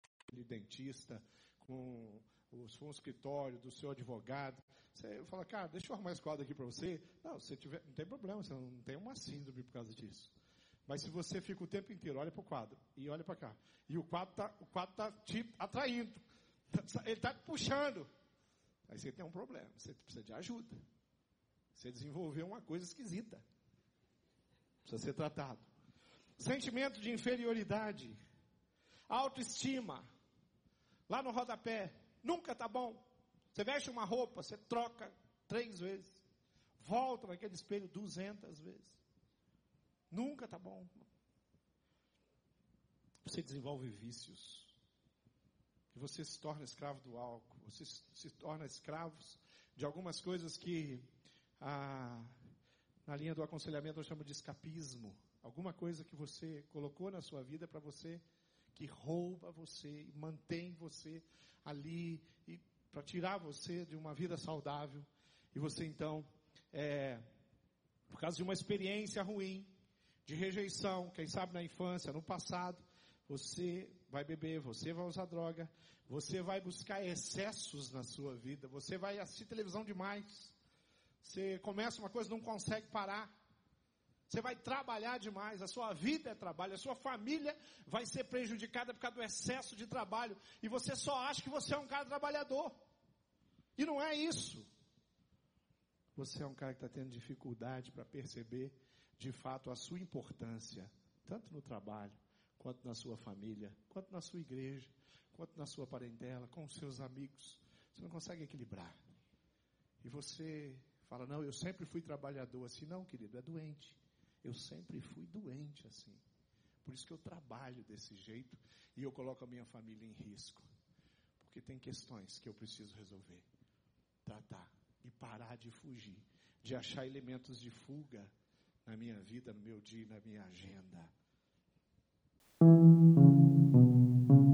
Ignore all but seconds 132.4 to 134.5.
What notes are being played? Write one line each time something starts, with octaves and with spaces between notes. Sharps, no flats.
E3
C#3
B2
C#3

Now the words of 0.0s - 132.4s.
dentista, com o seu escritório, do seu advogado. Você fala, cara, deixa eu arrumar esse quadro aqui para você. Não, se tiver, não tem problema, você não tem uma síndrome por causa disso. Mas se você fica o tempo inteiro, olha para o quadro e olha para cá. E o quadro está tá te atraindo. Ele está te puxando. Aí você tem um problema, você precisa de ajuda. Você desenvolveu uma coisa esquisita. Precisa ser tratado. Sentimento de inferioridade. Autoestima. Lá no rodapé. Nunca tá bom. Você veste uma roupa, você troca três vezes. Volta naquele espelho duzentas vezes. Nunca tá bom. Você desenvolve vícios. E você se torna escravo do álcool. Você se torna escravo de algumas coisas que ah, na linha do aconselhamento eu chamo de escapismo. Alguma coisa que você colocou na sua vida para você que rouba você e mantém você ali e para tirar você de uma vida saudável e você então é, por causa de uma experiência ruim de rejeição, quem sabe na infância, no passado, você vai beber, você vai usar droga, você vai buscar excessos na sua vida, você vai assistir televisão demais, você começa uma coisa não consegue parar. Você vai trabalhar demais, a sua vida é trabalho, a sua família vai ser prejudicada por causa do excesso de trabalho. E você só acha que você é um cara trabalhador. E não é isso. Você é um cara que está tendo dificuldade para perceber de fato a sua importância, tanto no trabalho, quanto na sua família, quanto na sua igreja, quanto na sua parentela, com os seus amigos. Você não consegue equilibrar. E você fala, não, eu sempre fui trabalhador assim. Não, querido, é doente. Eu sempre fui doente assim. Por isso que eu trabalho desse jeito e eu coloco a minha família em risco. Porque tem questões que eu preciso resolver, tratar e parar de fugir, de achar elementos de fuga na minha vida, no meu dia, na minha agenda.